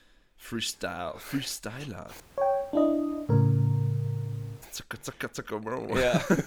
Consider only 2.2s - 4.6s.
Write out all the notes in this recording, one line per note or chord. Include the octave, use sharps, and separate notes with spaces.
C#5 G5
D4 E4 D#5
A2 C#3 A#4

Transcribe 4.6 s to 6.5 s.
Zacka, zacka, zacka, bro. Ja,